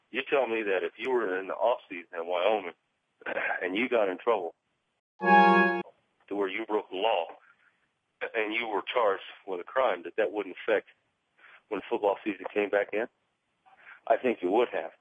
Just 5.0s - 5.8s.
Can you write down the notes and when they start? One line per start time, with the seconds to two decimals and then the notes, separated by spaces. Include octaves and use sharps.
5.22 F#3 G3 F4 A#4 C#5 G#5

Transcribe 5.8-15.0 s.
to where you broke the law and you were charged with a crime, that that wouldn't affect when football season came back in? I think you would have.